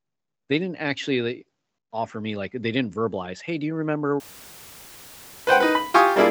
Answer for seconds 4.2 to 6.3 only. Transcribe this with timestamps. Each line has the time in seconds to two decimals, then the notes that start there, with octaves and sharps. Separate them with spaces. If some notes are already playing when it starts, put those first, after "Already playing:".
5.47 B4 C5 F#5 G5
5.60 D#4 B4
5.75 B5
5.94 F4 G4 G#5 C#6 D#6
6.16 G3 A#3 D4 E4 F4 G#4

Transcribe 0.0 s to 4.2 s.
they didn't actually offer me like they didn't verbalize, "Hey, do you remember